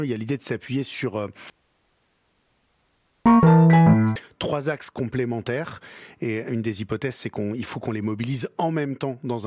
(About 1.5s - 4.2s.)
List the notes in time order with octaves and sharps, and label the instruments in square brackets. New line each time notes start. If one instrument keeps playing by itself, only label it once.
[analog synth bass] A#3 [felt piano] A#5 C#6
[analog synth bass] E3 [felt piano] A#4 A5
[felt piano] G#5 B6
A2